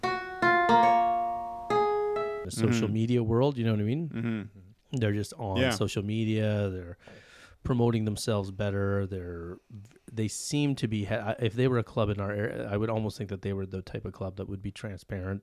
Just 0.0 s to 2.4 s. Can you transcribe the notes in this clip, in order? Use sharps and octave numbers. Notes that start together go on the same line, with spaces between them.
F#4
F4
A#3
C#5
G#4
E5